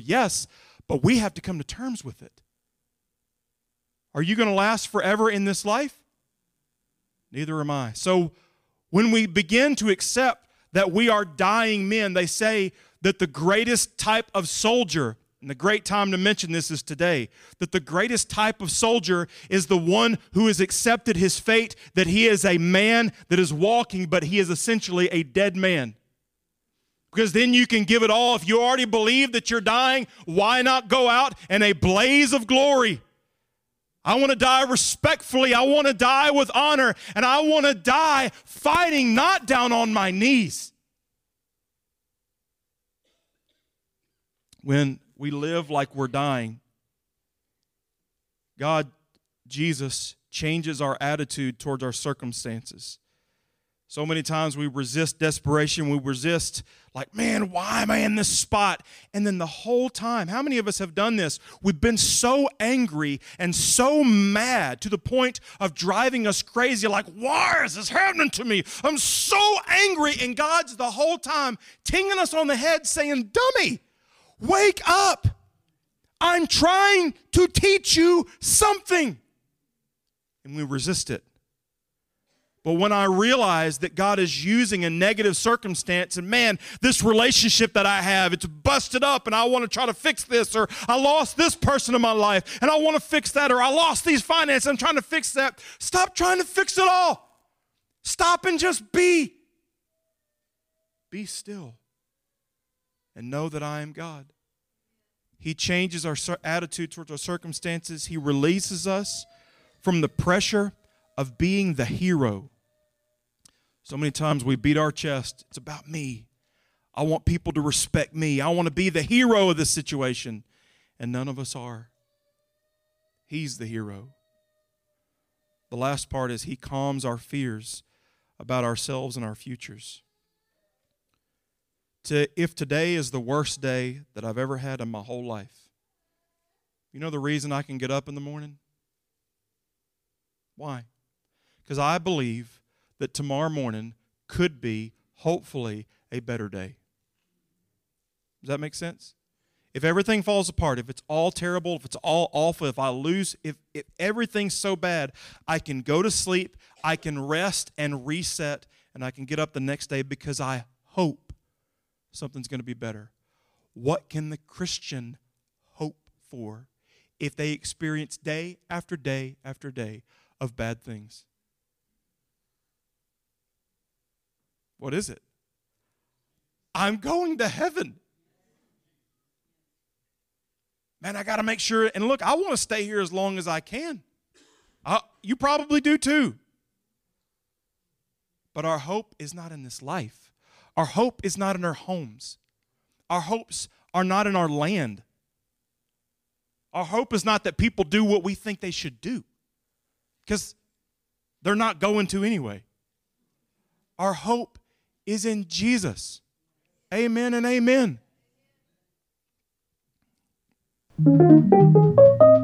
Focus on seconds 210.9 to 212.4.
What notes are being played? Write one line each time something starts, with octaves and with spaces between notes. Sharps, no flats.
D#3
C#4
D#3
F4
A#3 D#4
G3
G4
D#3
F3 G#4
A#2
C#5
A#2
C4 D#5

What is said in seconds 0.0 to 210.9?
Yes, but we have to come to terms with it. Are you going to last forever in this life? Neither am I. So when we begin to accept that we are dying men, they say that the greatest type of soldier, and the great time to mention this is today, that the greatest type of soldier is the one who has accepted his fate, that he is a man that is walking, but he is essentially a dead man because then you can give it all. If you already believe that you're dying, why not go out in a blaze of glory? I want to die respectfully. I want to die with honor. And I want to die fighting, not down on my knees. When we live like we're dying, God, Jesus, changes our attitude towards our circumstances. So many times we resist desperation. We resist, like, man, why am I in this spot? And then the whole time, how many of us have done this? We've been so angry and so mad to the point of driving us crazy. Like, why is this happening to me? I'm so angry. And God's the whole time tinging us on the head saying, dummy, wake up. I'm trying to teach you something. And we resist it. But when I realize that God is using a negative circumstance and man, this relationship that I have, it's busted up and I want to try to fix this, or I lost this person in my life and I want to fix that, or I lost these finances, I'm trying to fix that. Stop trying to fix it all. Stop and just be. Be still and know that I am God. He changes our attitude towards our circumstances, He releases us from the pressure of being the hero so many times we beat our chest. It's about me. I want people to respect me. I want to be the hero of this situation. And none of us are. He's the hero. The last part is He calms our fears about ourselves and our futures. To, if today is the worst day that I've ever had in my whole life, you know the reason I can get up in the morning? Why? Because I believe that tomorrow morning could be, hopefully, a better day. Does that make sense? If everything falls apart, if it's all terrible, if it's all awful, if I lose, if, if everything's so bad, I can go to sleep, I can rest and reset, and I can get up the next day because I hope something's going to be better. What can the Christian hope for if they experience day after day after day of bad things? What is it? I'm going to heaven. Man, I got to make sure. And look, I want to stay here as long as I can. Uh, you probably do too. But our hope is not in this life. Our hope is not in our homes. Our hopes are not in our land. Our hope is not that people do what we think they should do because they're not going to anyway. Our hope is in Jesus. Amen and amen.